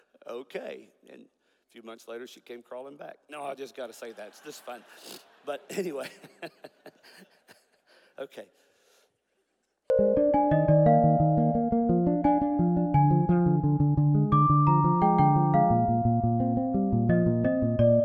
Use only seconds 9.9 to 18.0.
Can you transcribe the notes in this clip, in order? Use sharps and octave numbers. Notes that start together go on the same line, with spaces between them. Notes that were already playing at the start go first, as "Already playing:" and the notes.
Already playing: A#4 C5 D5
G#3
D4 D5
D4 G#5
D#3 D#5
D#3 D5
A#3 F5
D#3
D#3
A#3
A#3
A#3
F3
D4
D4 G#5
D4
F3
D4
D3 G#5
F3
F3
D3
D3
D3
D3
G#3
D3 D6
D3
F3 A#5
F3
G#3 G5
D3 G5
F3
G#3 F5
A#2
A#2
A#2
A#2
C4
C4
G3
A#2
F3 D#5
A#2
C4 D#5
A#2
A#2 D5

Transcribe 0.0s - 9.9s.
okay. And a few months later, she came crawling back. No, I just got to say that. It's this fun. But anyway, okay.